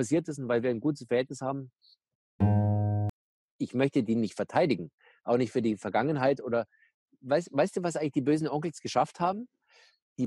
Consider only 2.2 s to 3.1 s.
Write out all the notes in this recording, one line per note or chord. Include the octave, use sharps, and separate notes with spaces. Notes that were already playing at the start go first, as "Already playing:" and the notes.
G#2